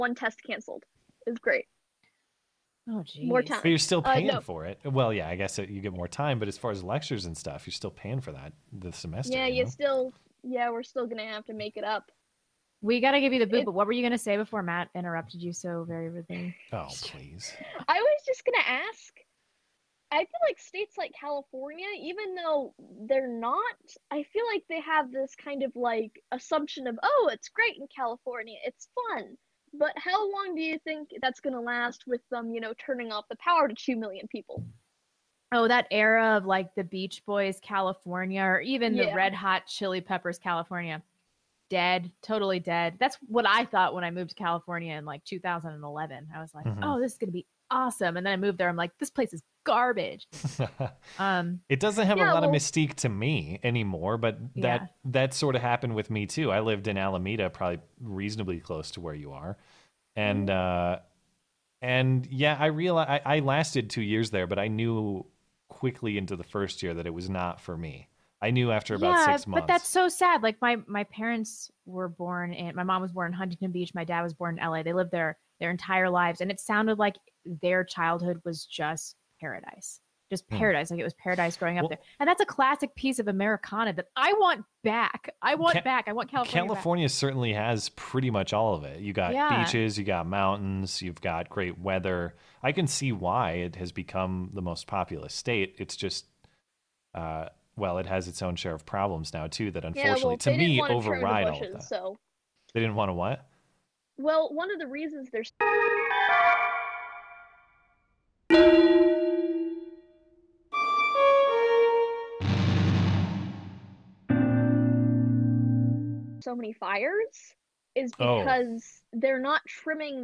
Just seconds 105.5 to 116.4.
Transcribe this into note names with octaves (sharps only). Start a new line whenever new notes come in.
G#4 A#4 G#5 A#5 D#6
C#6
G5 G#5 B5 G6 A6
F5 B5 C#6 D6
E4 F4 D#5
D6
C#5
A#4
B1 G2
A#2 C4 D4